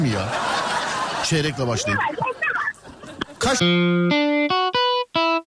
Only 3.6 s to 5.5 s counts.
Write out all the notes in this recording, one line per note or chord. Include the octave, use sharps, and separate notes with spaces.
F3
D4
F#4
B4
E4